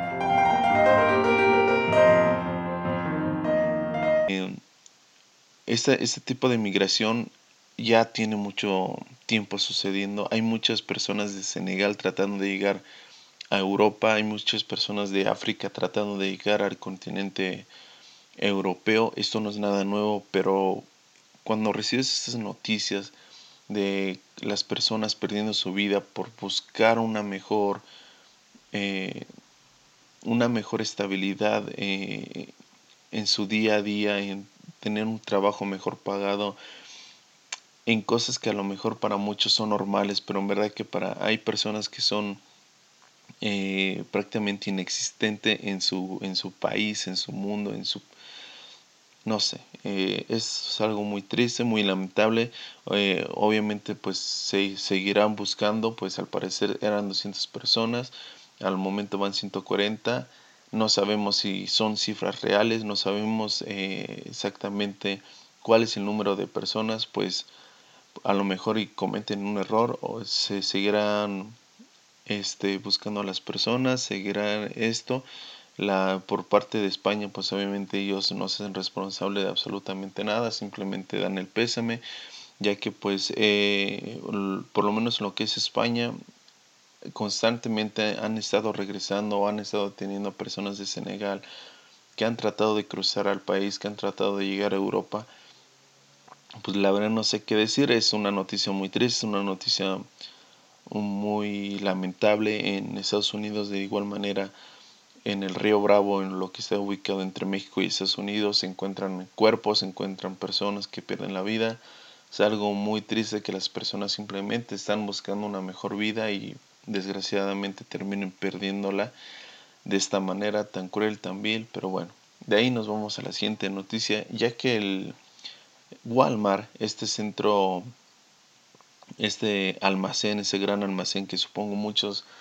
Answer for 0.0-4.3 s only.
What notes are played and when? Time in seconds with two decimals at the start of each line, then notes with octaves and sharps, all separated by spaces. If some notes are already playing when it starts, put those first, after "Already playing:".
Already playing: F2 F5
0.11 C3
0.21 G5
0.30 F2 F5
0.38 G5
0.45 A#5
0.50 A#3 G5
0.64 F5
0.70 G2
0.75 D#5
0.86 G2 C5
0.98 A#4
1.09 A#2 G4
1.24 A#3 A#4
1.38 G4
1.48 A#2
1.53 A#4
1.68 C3 A#4
1.88 F2 D#5
1.97 C5
2.07 F2
2.27 F2
2.46 F2
2.66 C4
2.85 F2
3.05 D#3
3.24 F2
3.44 A#3 D#5
3.64 D#3
3.83 D#3
3.94 F5
4.03 D#5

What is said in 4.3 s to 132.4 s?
este, este tipo de migración ya tiene mucho tiempo sucediendo. Hay muchas personas de Senegal tratando de llegar a Europa, hay muchas personas de África tratando de llegar al continente europeo. Esto no es nada nuevo, pero cuando recibes estas noticias de las personas perdiendo su vida por buscar una mejor eh, una mejor estabilidad eh, en su día a día, en tener un trabajo mejor pagado, en cosas que a lo mejor para muchos son normales, pero en verdad que para hay personas que son eh, prácticamente inexistentes en su, en su país, en su mundo, en su no sé, eh, es algo muy triste, muy lamentable. Eh, obviamente pues se seguirán buscando, pues al parecer eran 200 personas, al momento van 140. No sabemos si son cifras reales, no sabemos exactamente cuál es el número de personas, pues a lo mejor y cometen un error o se seguirán este, buscando a las personas, seguirán esto. La, por parte de España, pues obviamente ellos no se hacen responsables de absolutamente nada, simplemente dan el pésame, ya que pues eh, por lo menos en lo que es España, constantemente han estado regresando o han estado teniendo personas de Senegal que han tratado de cruzar al país, que han tratado de llegar a Europa. Pues la verdad no sé qué decir, es una noticia muy triste, una noticia muy lamentable en Estados Unidos de igual manera en el río Bravo, en lo que está ubicado entre México y Estados Unidos, se encuentran cuerpos, se encuentran personas que pierden la vida. Es algo muy triste que las personas simplemente están buscando una mejor vida y desgraciadamente terminen perdiéndola de esta manera tan cruel, tan vil. Pero bueno, de ahí nos vamos a la siguiente noticia, ya que el Walmart, este centro, este almacén, ese gran almacén que supongo muchos